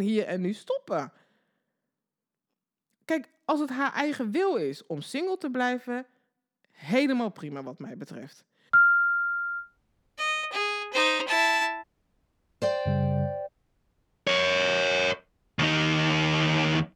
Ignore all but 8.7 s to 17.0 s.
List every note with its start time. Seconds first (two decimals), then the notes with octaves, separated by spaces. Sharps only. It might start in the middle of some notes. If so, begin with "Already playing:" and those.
8.73 F6
10.19 D#5
10.52 G#4
10.93 D#4 C5
11.28 E4 A5
12.62 C5 D5 G5
12.86 F#2 C#3 G3
14.27 A#4 C#5
15.59 D#2 D#4